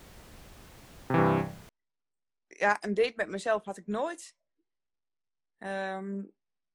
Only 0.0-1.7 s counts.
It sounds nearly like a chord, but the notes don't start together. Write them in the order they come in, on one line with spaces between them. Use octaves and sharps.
C3 E3 G2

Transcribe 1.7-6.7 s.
ja, een date met mezelf had ik nooit. Ehm,